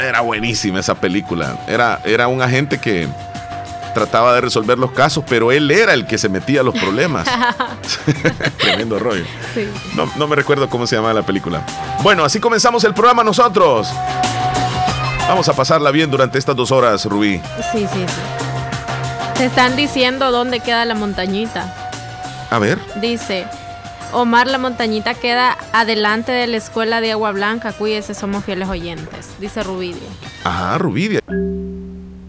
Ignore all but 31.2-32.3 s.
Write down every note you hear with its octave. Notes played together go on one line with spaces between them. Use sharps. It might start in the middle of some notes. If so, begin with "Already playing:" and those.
D2 F#3 G4 G#6